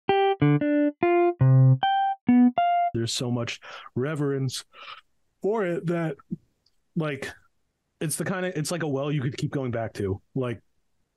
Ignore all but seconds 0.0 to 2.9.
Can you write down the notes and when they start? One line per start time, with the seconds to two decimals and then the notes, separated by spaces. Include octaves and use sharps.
0.09 G4
0.42 D3
0.61 D4
1.03 F4
1.41 C3
1.83 G5
2.29 B3
2.58 F5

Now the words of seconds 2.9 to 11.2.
There's so much reverence for it that like it's the kind of it's like a well you could keep going back to. Like